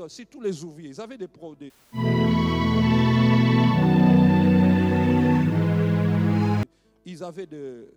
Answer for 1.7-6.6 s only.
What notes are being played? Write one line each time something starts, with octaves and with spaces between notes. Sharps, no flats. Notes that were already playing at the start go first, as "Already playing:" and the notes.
E2 B2 A3 B5
C#6
B5
A5
F#2 D#3 F#3 B3
G#2 E3 G#3
G#5